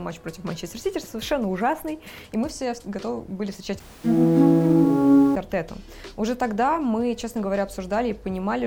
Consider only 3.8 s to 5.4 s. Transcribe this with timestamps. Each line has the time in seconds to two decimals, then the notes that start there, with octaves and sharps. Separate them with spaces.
4.04 E3 A#3
4.15 B3
4.35 C#4
4.58 E4
4.65 D#4
4.71 C#4
4.85 C#3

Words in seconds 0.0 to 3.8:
матч против Манчестер Сити, совершенно ужасный, и мы все готовы были встречать